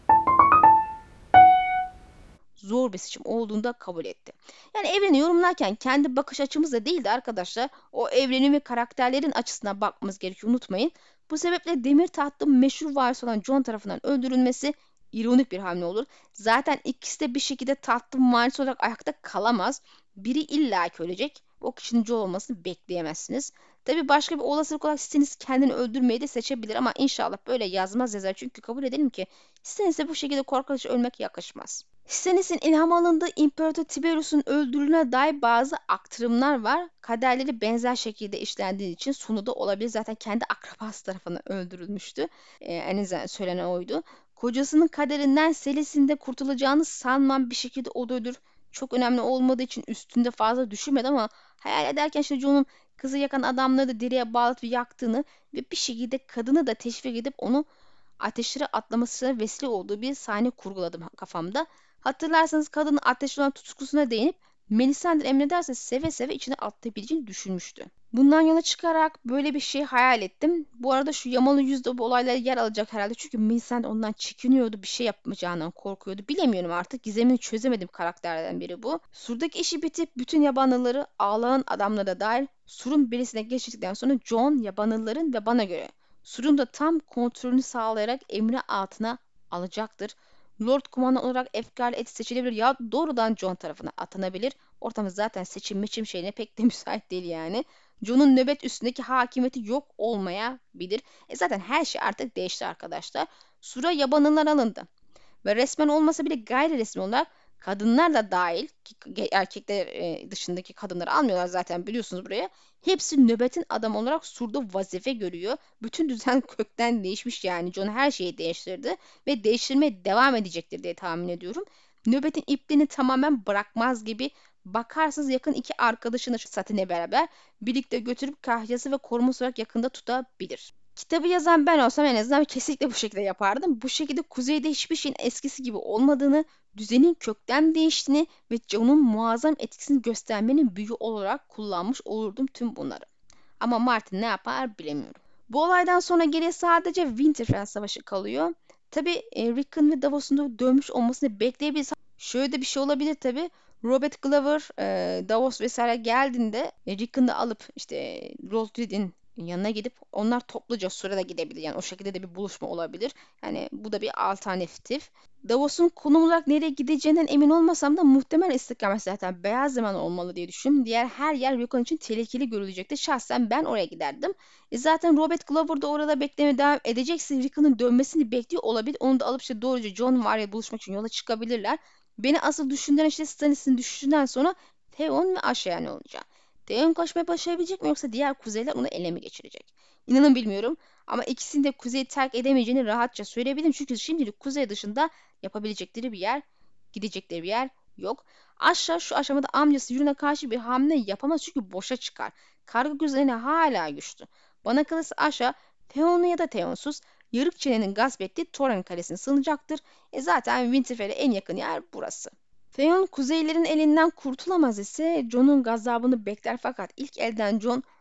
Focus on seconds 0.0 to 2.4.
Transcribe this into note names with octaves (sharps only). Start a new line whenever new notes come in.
A5
C6
C#6
D#6
A5
F#5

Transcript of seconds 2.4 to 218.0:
zor bir seçim olduğunda kabul etti. Yani evreni yorumlarken kendi bakış açımızla değil de arkadaşlar o evrenin ve karakterlerin açısına bakmamız gerekiyor unutmayın. Bu sebeple demir tahtlı meşhur varisi olan Jon tarafından öldürülmesi ironik bir hamle olur. Zaten ikisi de bir şekilde tahtlı varisi olarak ayakta kalamaz. Biri illa ölecek o Joe olmasını bekleyemezsiniz. Tabi başka bir olasılık olarak Stannis kendini öldürmeyi de seçebilir ama inşallah böyle yazmaz yazar. Çünkü kabul edelim ki Stannis'e bu şekilde korkunç ölmek yakışmaz. Stannis'in ilham alındığı İmparator Tiberius'un öldürülüğüne dair bazı aktarımlar var. Kaderleri benzer şekilde işlendiği için sonu da olabilir. Zaten kendi akrabası tarafından öldürülmüştü. Ee, en azından söylenen oydu. Kocasının kaderinden selisinde kurtulacağını sanmam bir şekilde o da ölür. Çok önemli olmadığı için üstünde fazla düşünmedi ama hayal ederken işte John'un kızı yakan adamları da direğe bağlatıp yaktığını ve bir şekilde kadını da teşvik edip onu ateşlere atlamasına vesile olduğu bir sahne kurguladım kafamda. Hatırlarsanız kadının ateşli olan tutkusuna değinip Melisandre emrederse seve seve içine atlayabileceğini düşünmüştü. Bundan yola çıkarak böyle bir şey hayal ettim. Bu arada şu yamalı yüzde bu olaylara yer alacak herhalde. Çünkü Melisandre ondan çekiniyordu. Bir şey yapmayacağından korkuyordu. Bilemiyorum artık. Gizemini çözemedim karakterlerden biri bu. Surdaki işi bitip bütün yabanlıları ağlayan adamlara dair surun birisine geçtikten sonra John yabanlıların ve bana göre surun da tam kontrolünü sağlayarak emri altına alacaktır. Lord kumandan olarak efkar et seçilebilir ya doğrudan John tarafına atanabilir. Ortamız zaten seçim meçim şeyine pek de müsait değil yani. John'un nöbet üstündeki hakimiyeti yok olmayabilir. E zaten her şey artık değişti arkadaşlar. Sura yabanılar alındı. Ve resmen olmasa bile gayri resmi olarak kadınlar da dahil erkekler e, dışındaki kadınları almıyorlar zaten biliyorsunuz buraya. Hepsi nöbetin adam olarak surda vazife görüyor. Bütün düzen kökten değişmiş yani. John her şeyi değiştirdi ve değiştirmeye devam edecektir diye tahmin ediyorum. Nöbetin ipliğini tamamen bırakmaz gibi bakarsınız yakın iki arkadaşını Satine beraber birlikte götürüp kahyası ve koruması olarak yakında tutabilir. Kitabı yazan ben olsam en azından kesinlikle bu şekilde yapardım. Bu şekilde kuzeyde hiçbir şeyin eskisi gibi olmadığını, düzenin kökten değiştiğini ve John'un muazzam etkisini göstermenin büyü olarak kullanmış olurdum tüm bunları. Ama Martin ne yapar bilemiyorum. Bu olaydan sonra geriye sadece Winterfell Savaşı kalıyor. Tabi e, Rickon ve Davos'un da dönmüş olmasını bekleyebiliriz. Şöyle de bir şey olabilir tabi. Robert Glover, e, Davos vesaire geldiğinde e, Rickon'u alıp işte Roldred'in yanına gidip onlar topluca sırada gidebilir. Yani o şekilde de bir buluşma olabilir. Yani bu da bir alternatif. Davos'un konum olarak nereye gideceğinden emin olmasam da muhtemel istikamet zaten beyaz zaman olmalı diye düşünüyorum. Diğer her yer Rickon için tehlikeli görülecekti. Şahsen ben oraya giderdim. E zaten Robert Glover da orada beklemeye devam edecekse Rickon'un dönmesini bekliyor olabilir. Onu da alıp işte doğruca John var ya buluşmak için yola çıkabilirler. Beni asıl düşündüren işte Stannis'in düşüşünden sonra Theon ve Asha ne olacak? Theon koşmaya başarabilecek mi yoksa diğer kuzeyler onu ele mi geçirecek? İnanın bilmiyorum ama ikisini de kuzeyi terk edemeyeceğini rahatça söyleyebilirim. Çünkü şimdilik kuzey dışında yapabilecekleri bir yer, gidecekleri bir yer yok. Asha şu aşamada amcası Yunan'a karşı bir hamle yapamaz çünkü boşa çıkar. Karga gözlerine hala güçlü. Bana kalırsa Asha Theon'u ya da Theon'suz yarık çenenin gasp ettiği Toran kalesine sığınacaktır. E zaten Winterfell'e en yakın yer burası. Theon kuzeylerin elinden kurtulamaz ise Jon'un gazabını bekler fakat ilk elden Jon